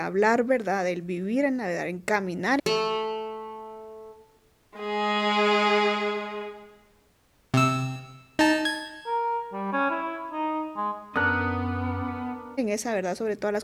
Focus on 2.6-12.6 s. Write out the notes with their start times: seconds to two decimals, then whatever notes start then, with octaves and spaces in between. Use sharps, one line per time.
2.66 A3
4.79 G#3 G#4
7.54 C3 E6
8.39 D#4 A5
8.65 G#6
9.06 A#4
9.53 G3
9.73 C#4
9.90 E4
10.31 D#4
10.76 G#3
11.16 F#2 B3 D4 A#4 D#6 F#6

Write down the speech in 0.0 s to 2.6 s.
hablar verdad, el vivir en la verdad, en caminar